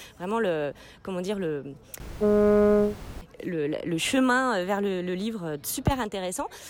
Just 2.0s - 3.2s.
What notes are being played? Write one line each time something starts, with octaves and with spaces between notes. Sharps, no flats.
G#3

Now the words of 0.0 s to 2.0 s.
vraiment le, comment dire, le,